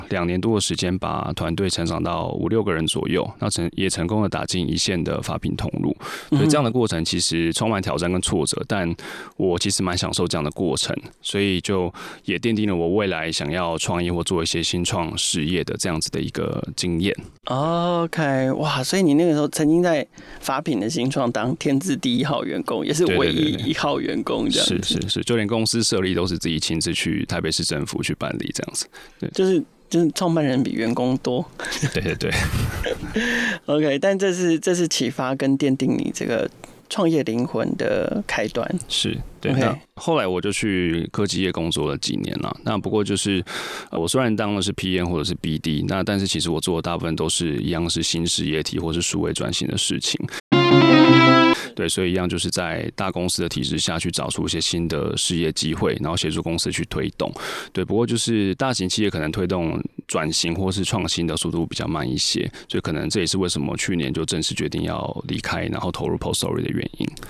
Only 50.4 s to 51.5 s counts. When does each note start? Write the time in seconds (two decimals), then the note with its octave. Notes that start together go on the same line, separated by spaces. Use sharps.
50.53 C#3 F4
50.71 C#3 F4
50.82 E4
50.90 C4 D#4
51.04 C3 E4
51.27 C4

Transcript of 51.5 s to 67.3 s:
对，所以一样就是在大公司的体制下去找出一些新的事业机会，然后协助公司去推动。对，不过就是大型企业可能推动转型或是创新的速度比较慢一些，所以可能这也是为什么去年就正式决定要离开，然后投入 Postory 的原因。